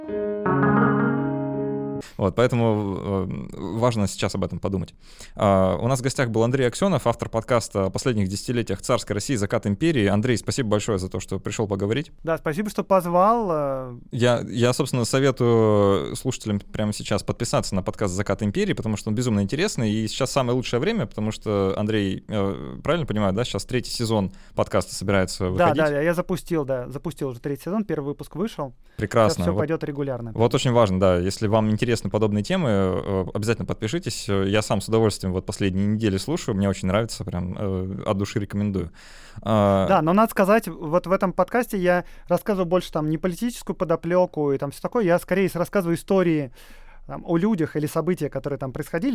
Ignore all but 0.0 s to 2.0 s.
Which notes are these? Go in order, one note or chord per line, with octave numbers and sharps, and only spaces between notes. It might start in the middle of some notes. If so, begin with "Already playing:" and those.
Already playing: D#4
G#3
C#3 F#3
G#3
A#3
G#3 G#4
A#3
D#4
G#3